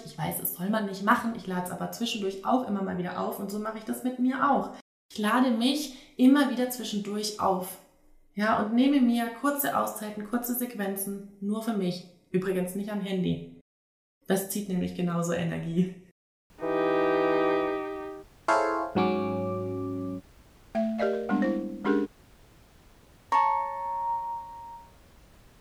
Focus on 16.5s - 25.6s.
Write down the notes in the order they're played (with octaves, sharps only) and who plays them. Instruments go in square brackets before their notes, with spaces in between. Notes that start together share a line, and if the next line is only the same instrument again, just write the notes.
[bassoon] E3 [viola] D#4 G4
[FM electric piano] E4 G#4 A4 C5 C#5 F5
G#2 F#3 C#4 D6
[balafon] A3 E5
G4 A#4 D5 D#5 F5
A#4
G3 G#3 B3 C4 D4
E4 C5
G#3 C#4 D4 G4 G#4 A#4
[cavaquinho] C#5 A5 [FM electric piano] A#5